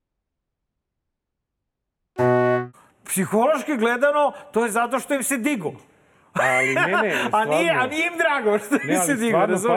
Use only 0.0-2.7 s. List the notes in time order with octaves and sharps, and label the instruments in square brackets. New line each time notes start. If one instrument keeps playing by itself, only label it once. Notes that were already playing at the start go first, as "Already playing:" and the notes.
[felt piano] B2 [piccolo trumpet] F#4 [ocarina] D#5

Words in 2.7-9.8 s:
Psihološki gledano, to je zato što im se digu. Ali ne, ne, a, nije, stvarno. a nije im drago što Ne, im se ali digu, stvarno, razumeš?